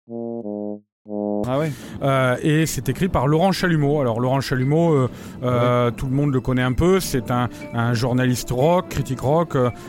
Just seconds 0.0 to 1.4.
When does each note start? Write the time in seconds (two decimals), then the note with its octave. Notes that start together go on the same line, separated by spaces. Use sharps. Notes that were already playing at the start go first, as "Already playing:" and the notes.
0.09 A#2
0.43 G#2
1.08 G#2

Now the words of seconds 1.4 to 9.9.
Ah ouais. Euh, et c'est écrit par Laurent Chalumeau. Alors Laurent Chalumeau, euh, tout le monde le connaît un peu. C'est un, un journaliste rock, critique rock,